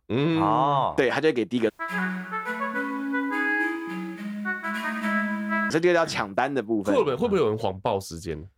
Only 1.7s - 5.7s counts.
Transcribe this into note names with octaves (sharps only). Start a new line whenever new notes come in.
E4
F#3 G#4
F#4
A4
A3 B4
C#5
C#4 B4
B4
D#4 G#4
E4
F#3
G#3
F#4
G#3 E4
A3
D#4
G#3 E4
E4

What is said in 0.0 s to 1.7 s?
嗯，哦，对，他就会给第一个。